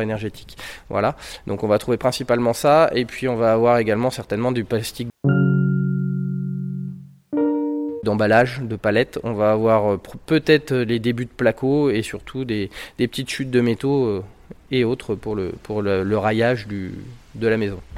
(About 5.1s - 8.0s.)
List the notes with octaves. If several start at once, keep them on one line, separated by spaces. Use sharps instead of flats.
C#3 F#3 F6
D4 A#4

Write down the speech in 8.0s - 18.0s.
d'emballage, de palettes. On va avoir euh, peut-être les débuts de placo et surtout des, petites chutes de métaux euh, et autres pour le, pour le, raillage du, de la maison.